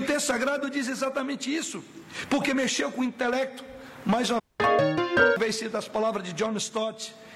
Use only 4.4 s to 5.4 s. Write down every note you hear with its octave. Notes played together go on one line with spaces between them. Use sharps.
A#3 D#4 G#4 F5 C#6 A6
D#3 C#5
C4 F4
B3 A#4 C#5 F6 G6